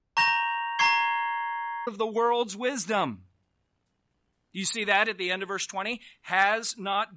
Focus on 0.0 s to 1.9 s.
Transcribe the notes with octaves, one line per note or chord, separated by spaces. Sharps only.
A#5 C#6 G6 A#6 F7
A#5 C#6 G#6 C7 G7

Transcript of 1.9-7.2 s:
of the world's wisdom. Do you see that at the end of verse 20? Has not